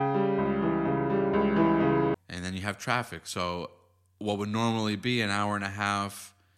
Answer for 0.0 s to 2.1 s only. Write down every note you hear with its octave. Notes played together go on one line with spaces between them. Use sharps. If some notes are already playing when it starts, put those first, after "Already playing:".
Already playing: C#3 G5
G3
C#2
E3
C#3
G3
C#2
E3
C#3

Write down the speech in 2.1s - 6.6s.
and then you have traffic. So what would normally be an hour and a half